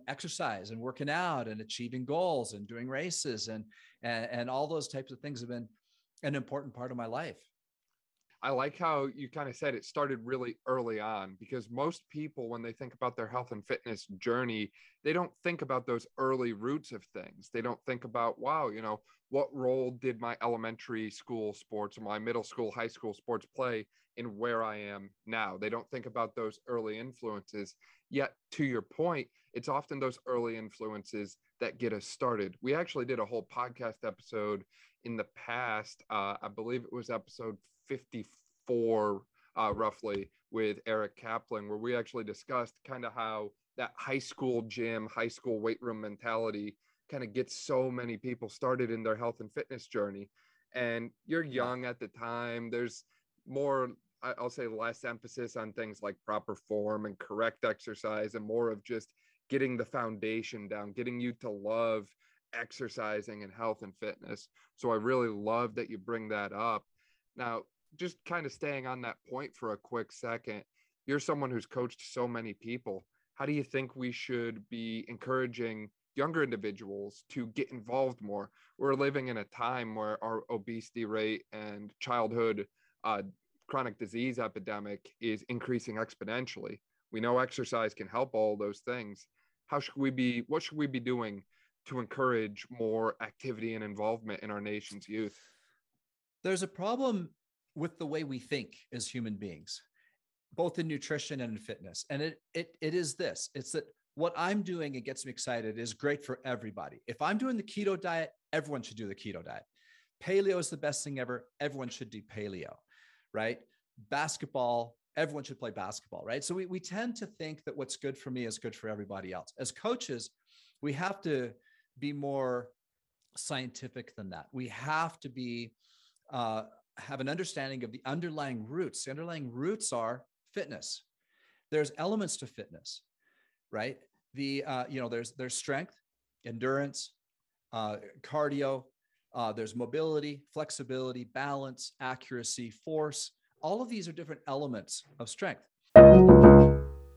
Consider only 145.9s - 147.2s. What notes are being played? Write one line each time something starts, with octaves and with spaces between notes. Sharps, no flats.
C#2 D#5
F#3
C#2
C#2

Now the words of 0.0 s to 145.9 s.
exercise and working out and achieving goals and doing races and, and and all those types of things have been an important part of my life I like how you kind of said it started really early on because most people, when they think about their health and fitness journey, they don't think about those early roots of things. They don't think about, wow, you know, what role did my elementary school sports or my middle school, high school sports play in where I am now? They don't think about those early influences. Yet, to your point, it's often those early influences that get us started. We actually did a whole podcast episode in the past. Uh, I believe it was episode 54, uh, roughly, with Eric Kaplan, where we actually discussed kind of how that high school gym, high school weight room mentality kind of gets so many people started in their health and fitness journey. And you're young at the time. There's more I'll say less emphasis on things like proper form and correct exercise and more of just getting the foundation down, getting you to love exercising and health and fitness. So I really love that you bring that up. Now, just kind of staying on that point for a quick second, you're someone who's coached so many people. How do you think we should be encouraging younger individuals to get involved more? We're living in a time where our obesity rate and childhood uh, chronic disease epidemic is increasing exponentially. We know exercise can help all those things. How should we be? What should we be doing to encourage more activity and involvement in our nation's youth? There's a problem with the way we think as human beings, both in nutrition and in fitness. And it it it is this: it's that what I'm doing and gets me excited is great for everybody. If I'm doing the keto diet, everyone should do the keto diet. Paleo is the best thing ever. Everyone should do paleo, right? Basketball, everyone should play basketball, right? So we, we tend to think that what's good for me is good for everybody else. As coaches, we have to be more scientific than that. We have to be uh, have an understanding of the underlying roots. The underlying roots are fitness. There's elements to fitness, right? The uh, you know there's there's strength, endurance, uh, cardio. Uh, there's mobility, flexibility, balance, accuracy, force. All of these are different elements of strength,